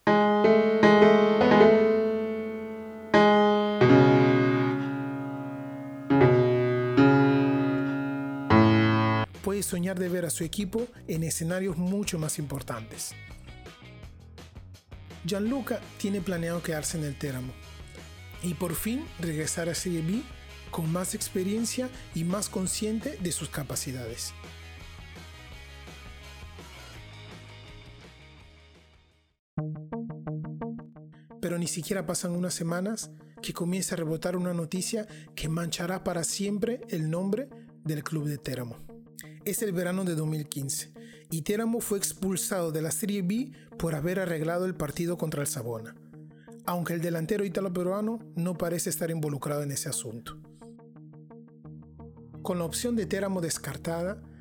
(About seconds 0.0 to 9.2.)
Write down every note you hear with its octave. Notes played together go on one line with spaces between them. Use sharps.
G#3
A3
G#3
A3
B3
G#3
A3
G#3
B2
C#3
C#3
B2
C#3
A2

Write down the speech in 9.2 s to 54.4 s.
puede soñar de ver a su equipo en escenarios mucho más importantes. Gianluca tiene planeado quedarse en el Teramo y por fin regresar a Serie B con más experiencia y más consciente de sus capacidades. Pero ni siquiera pasan unas semanas que comienza a rebotar una noticia que manchará para siempre el nombre del club de Teramo. Es el verano de 2015 y Teramo fue expulsado de la Serie B por haber arreglado el partido contra el Sabona, aunque el delantero italo-peruano no parece estar involucrado en ese asunto. Con la opción de Teramo descartada,